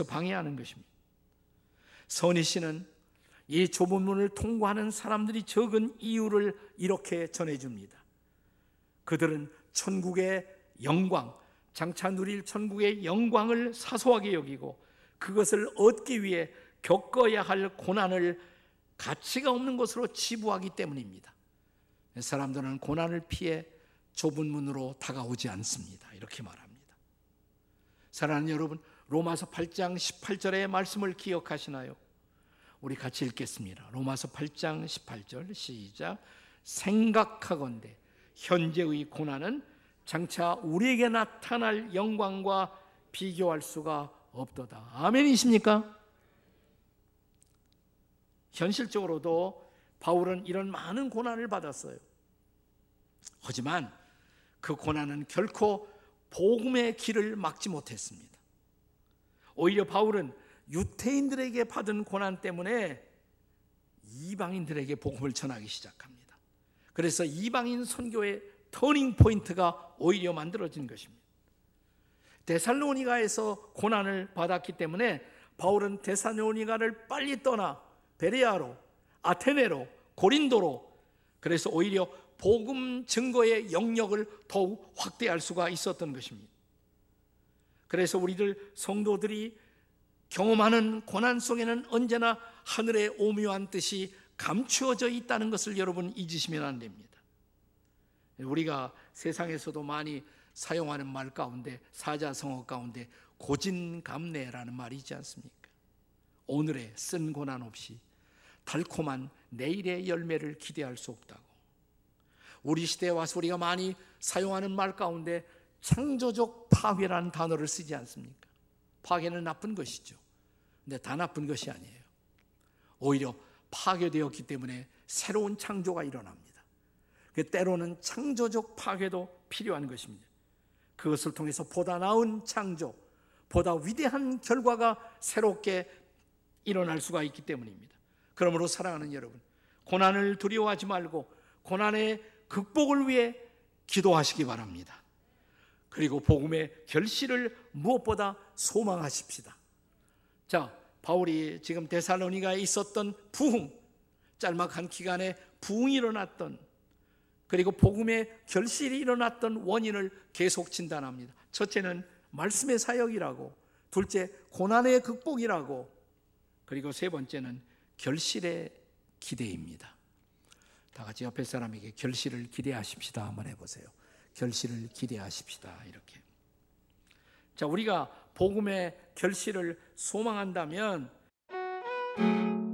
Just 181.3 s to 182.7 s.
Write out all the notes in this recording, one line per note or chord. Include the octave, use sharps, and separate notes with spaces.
F#4
B4
F#3 A3 G#4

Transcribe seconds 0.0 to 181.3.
방해하는 것입니다. 선희 씨는 이 좁은 문을 통과하는 사람들이 적은 이유를 이렇게 전해줍니다. 그들은 천국의 영광, 장차 누릴 천국의 영광을 사소하게 여기고 그것을 얻기 위해 겪어야 할 고난을 가치가 없는 것으로 치부하기 때문입니다. 사람들은 고난을 피해 좁은 문으로 다가오지 않습니다. 이렇게 말합니다. 사랑하는 여러분, 로마서 8장 18절의 말씀을 기억하시나요? 우리 같이 읽겠습니다. 로마서 8장 18절 시작. 생각하건대 현재의 고난은 장차 우리에게 나타날 영광과 비교할 수가 없도다. 아멘이십니까? 현실적으로도 바울은 이런 많은 고난을 받았어요. 하지만 그 고난은 결코 복음의 길을 막지 못했습니다. 오히려 바울은 유태인들에게 받은 고난 때문에 이방인들에게 복음을 전하기 시작합니다. 그래서 이방인 선교의 터닝 포인트가 오히려 만들어진 것입니다. 데살로니가에서 고난을 받았기 때문에 바울은 데살로니가를 빨리 떠나 베레아로, 아테네로, 고린도로 그래서 오히려 복음 증거의 영역을 더욱 확대할 수가 있었던 것입니다. 그래서 우리들 성도들이 경험하는 고난 속에는 언제나 하늘의 오묘한 뜻이 감추어져 있다는 것을 여러분 잊으시면 안 됩니다. 우리가 세상에서도 많이 사용하는 말 가운데 사자성어 가운데 고진감래라는 말이 있지 않습니까? 오늘의 쓴 고난 없이 달콤한 내일의 열매를 기대할 수 없다고. 우리 시대에 와서 우리가 많이 사용하는 말 가운데 창조적 파괴라는 단어를 쓰지 않습니까? 파괴는 나쁜 것이죠. 근데 다 나쁜 것이 아니에요. 오히려 파괴되었기 때문에 새로운 창조가 일어납니다. 그 때로는 창조적 파괴도 필요한 것입니다. 그것을 통해서 보다 나은 창조, 보다 위대한 결과가 새롭게 일어날 수가 있기 때문입니다. 그러므로 사랑하는 여러분, 고난을 두려워하지 말고 고난의 극복을 위해 기도하시기 바랍니다. 그리고 복음의 결실을 무엇보다 소망하십시다. 자, 바울이 지금 데살로니가에 있었던 부흥, 짤막한 기간에 부흥이 일어났던 그리고 복음의 결실이 일어났던 원인을 계속 진단합니다. 첫째는 말씀의 사역이라고, 둘째 고난의 극복이라고, 그리고 세 번째는 결실의 기대입니다. 다 같이 옆에 사람에게 결실을 기대하십시다. 한번 해보세요. 결실을 기대하십시다. 이렇게. 자, 우리가 복음의 결실을 소망한다면